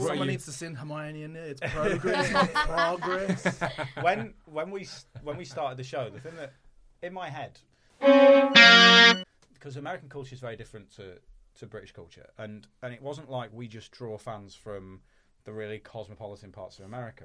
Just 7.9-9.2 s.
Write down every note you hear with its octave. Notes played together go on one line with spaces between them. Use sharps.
C4 C#4
F#3 A#3 F#6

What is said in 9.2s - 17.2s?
because American culture is very different to, to British culture, and and it wasn't like we just draw fans from the really cosmopolitan parts of America.